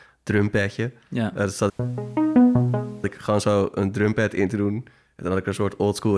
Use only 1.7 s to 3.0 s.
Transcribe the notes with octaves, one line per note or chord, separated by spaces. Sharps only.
B2
G#3
D#4
B3
B2
G#3